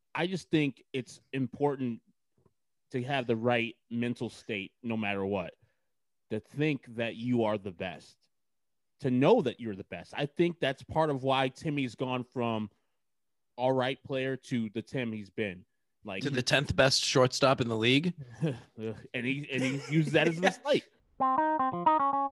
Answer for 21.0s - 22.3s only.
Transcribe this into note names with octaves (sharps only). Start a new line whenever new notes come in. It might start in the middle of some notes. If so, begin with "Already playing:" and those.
C4
D#4
C4
F3
D#4
C#4
C#4